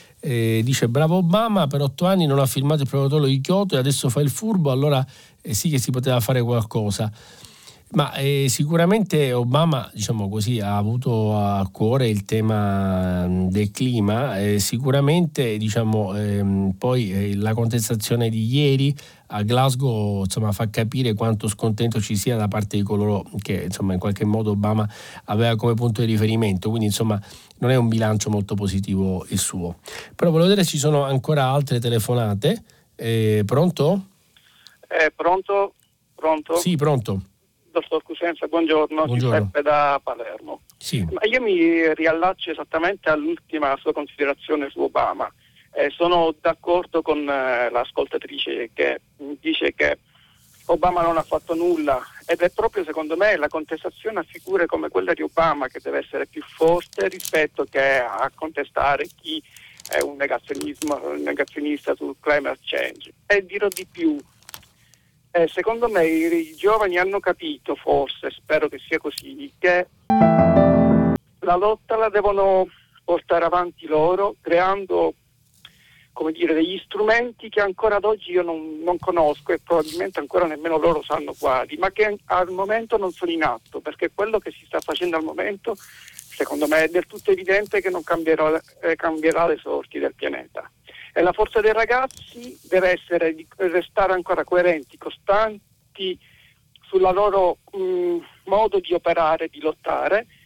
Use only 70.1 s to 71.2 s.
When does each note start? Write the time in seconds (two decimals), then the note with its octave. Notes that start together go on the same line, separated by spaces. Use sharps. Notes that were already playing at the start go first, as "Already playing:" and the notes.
Already playing: A3 G5
70.21 E3 E5
70.38 F2 E5
70.56 C3 D5
70.73 A3
70.91 E3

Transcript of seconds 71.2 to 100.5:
la lotta la devono portare avanti loro, creando come dire, degli strumenti che ancora ad oggi io non, non, conosco e probabilmente ancora nemmeno loro sanno quali, ma che al momento non sono in atto, perché quello che si sta facendo al momento, secondo me, è del tutto evidente che non cambierà, eh, cambierà le sorti del pianeta. E la forza dei ragazzi deve essere di restare ancora coerenti, costanti, tutti sul loro mh, mm, modo di operare, di lottare